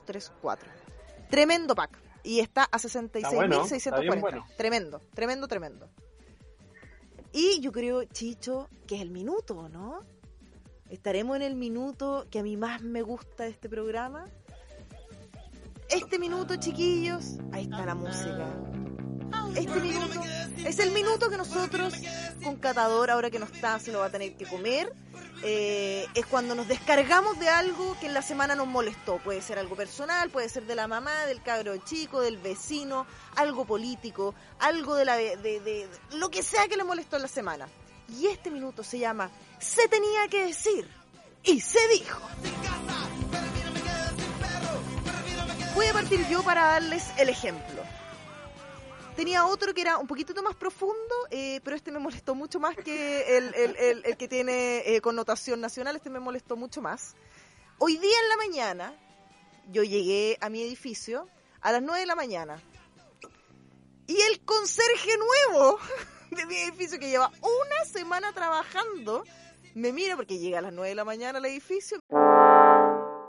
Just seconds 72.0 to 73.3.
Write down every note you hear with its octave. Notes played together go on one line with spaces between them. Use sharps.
D3 G#3 C4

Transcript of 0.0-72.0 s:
3, 4. Tremendo pack. Y está a 66.640. bueno, bueno. Tremendo, tremendo, tremendo. Y yo creo, Chicho, que es el minuto, ¿no? Estaremos en el minuto que a mí más me gusta de este programa. Este minuto, chiquillos, ahí está la música. Este minuto es el minuto que nosotros, con Catador, ahora que no está, se lo va a tener que comer. eh, es cuando nos descargamos de algo que en la semana nos molestó. Puede ser algo personal, puede ser de la mamá, del cabro chico, del vecino, algo político, algo de la de, de- de- lo que sea que le molestó en la semana. Y este minuto se llama Se tenía que decir y se dijo. Voy a partir yo para darles el ejemplo. Tenía otro que era un poquitito más profundo, eh, pero este me molestó mucho más que el, el- el- que tiene eh, connotación nacional, este me molestó mucho más. Hoy día en la mañana, yo llegué a mi edificio a las 9 de la mañana. Y el conserje nuevo de mi edificio, que lleva una semana trabajando, me mira, porque llega a las 9 de la mañana al edificio,